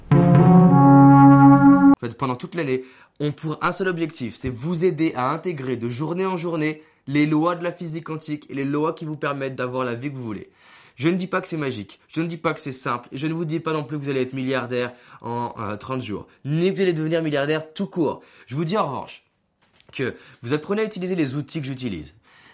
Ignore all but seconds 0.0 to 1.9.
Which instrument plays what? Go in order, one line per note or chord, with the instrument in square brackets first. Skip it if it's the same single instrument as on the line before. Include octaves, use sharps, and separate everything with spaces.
[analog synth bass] D3 [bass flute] F3
[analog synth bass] D3
[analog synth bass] F3 [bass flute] F#3
[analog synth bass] C#3 [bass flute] C#4
[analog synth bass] F#3